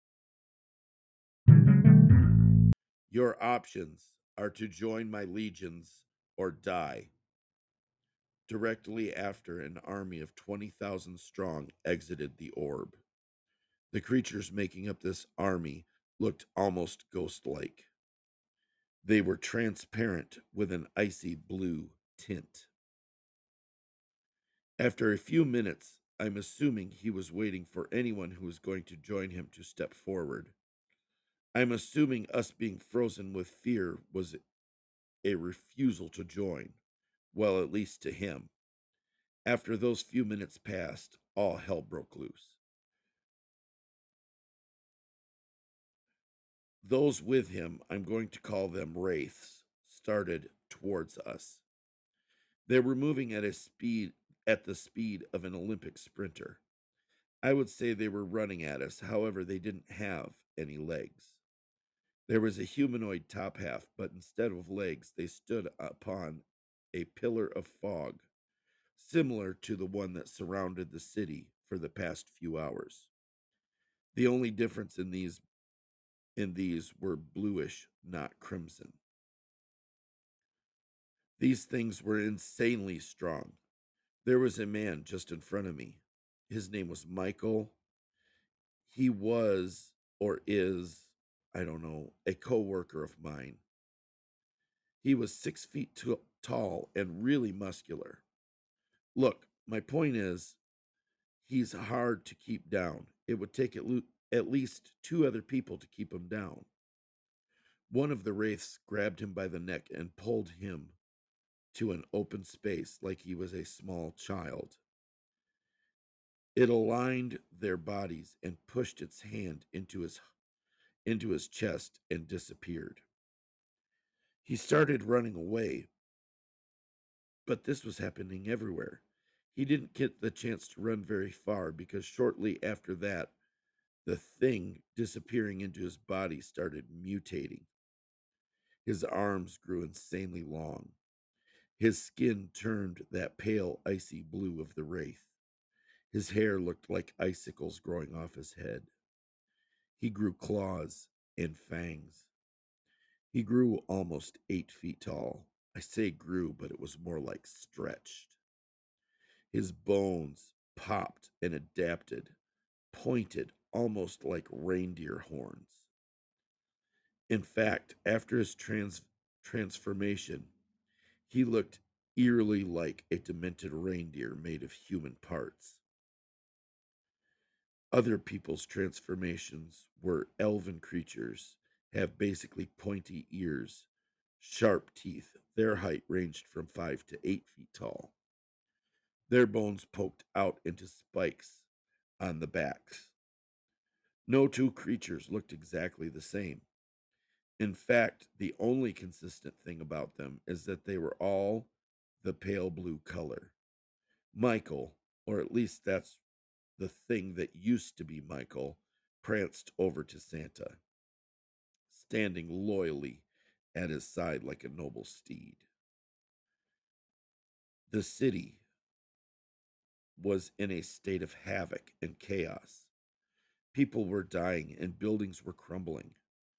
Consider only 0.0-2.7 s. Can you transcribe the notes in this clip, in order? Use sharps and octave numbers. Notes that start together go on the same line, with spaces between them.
A#2 D3 E3 G3
C#3 F#3 G#3
B2 D#3 G3 A3
F2 G#2 B2
A1